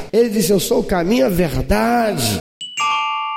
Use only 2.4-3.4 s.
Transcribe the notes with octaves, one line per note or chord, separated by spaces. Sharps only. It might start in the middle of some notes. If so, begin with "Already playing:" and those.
F#7
A5 D6 C7 D7 F7
C#6 D7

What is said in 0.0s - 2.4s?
Ele disse: Eu sou o caminho, a verdade